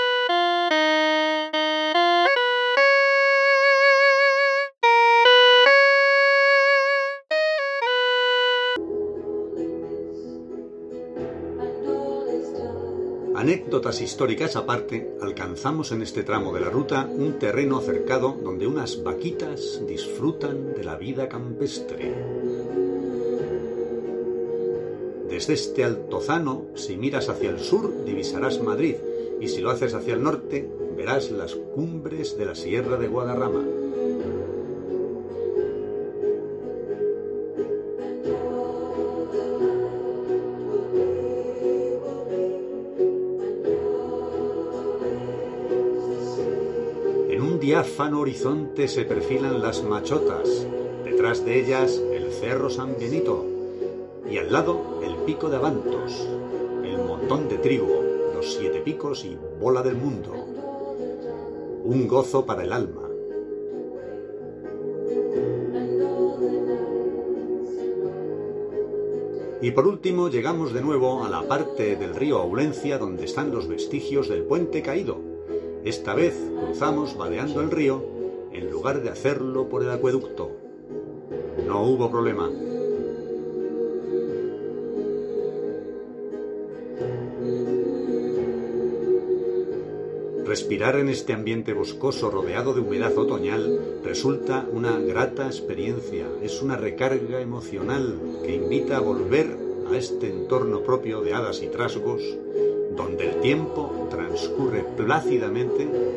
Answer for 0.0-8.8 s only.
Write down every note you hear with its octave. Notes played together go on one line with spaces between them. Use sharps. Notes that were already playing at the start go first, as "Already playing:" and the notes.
Already playing: B4
F4
D#4
D#4
F4
C#5
B4
C#5
A#4
B4
C#5
D#5
C#5
A#4
B4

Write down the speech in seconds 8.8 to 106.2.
Anécdotas históricas aparte, alcanzamos en este tramo de la ruta un terreno acercado donde unas vaquitas disfrutan de la vida campestre. Desde este altozano, si miras hacia el sur, divisarás Madrid, y si lo haces hacia el norte, verás las cumbres de la Sierra de Guadarrama. En un diáfano horizonte se perfilan las machotas, detrás de ellas el Cerro San Benito, y al lado pico de Avantos, el montón de trigo, los siete picos y bola del mundo. Un gozo para el alma. Y por último llegamos de nuevo a la parte del río Aulencia donde están los vestigios del puente caído. Esta vez cruzamos vadeando el río en lugar de hacerlo por el acueducto. No hubo problema. Respirar en este ambiente boscoso rodeado de humedad otoñal resulta una grata experiencia, es una recarga emocional que invita a volver a este entorno propio de hadas y trasgos, donde el tiempo transcurre plácidamente